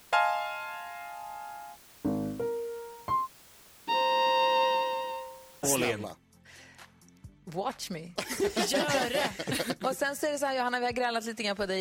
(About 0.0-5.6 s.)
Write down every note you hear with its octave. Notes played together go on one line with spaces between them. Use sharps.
D#5 F5 G#5 A5 C6 F6
G#1
A#4
C6
C5 A#5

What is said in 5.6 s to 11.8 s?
Snälla. Watch me. Gör det! Och sen så är det så här, Johanna, vi har grälat lite grann på dig